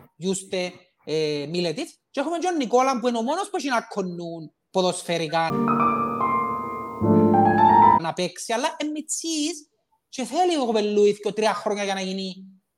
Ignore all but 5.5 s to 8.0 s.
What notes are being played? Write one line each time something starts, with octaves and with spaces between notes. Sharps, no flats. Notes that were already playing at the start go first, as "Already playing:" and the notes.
Already playing: D3 G3 A#3 D6
D#6
D6
C6
G#2 F3 A3 D4
G5
G#5
A5
A#5
B5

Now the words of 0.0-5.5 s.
Γιούστε, ε, Μίλετιτς, και έχουμε τον Νικόλα που είναι ο μόνος που έχει να κονούν ποδοσφαιρικά